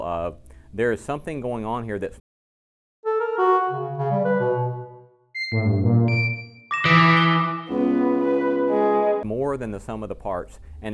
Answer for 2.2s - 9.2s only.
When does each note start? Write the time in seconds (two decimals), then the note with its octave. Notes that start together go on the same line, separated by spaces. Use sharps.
3.05 A4
3.20 A#4
3.38 F#4
3.70 C#3
3.98 C#3
4.11 G3
4.25 B4
4.40 B2
5.35 C7
5.52 A2
5.65 G2
5.84 A#2
6.08 D7
6.71 D6 A#6 E7
6.85 E3 D#6 B6 D7
7.17 G7
7.70 C#2 B3
8.24 B4
8.70 G#3